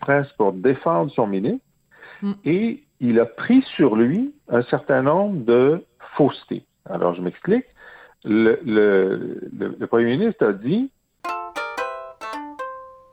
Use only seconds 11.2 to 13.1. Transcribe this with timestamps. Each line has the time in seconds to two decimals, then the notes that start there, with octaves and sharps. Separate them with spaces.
11.24 F4 A4
11.56 G#4 A#4 D5
11.77 G4 B4 C5 E5
12.21 A3 A4
12.33 D4
12.59 C5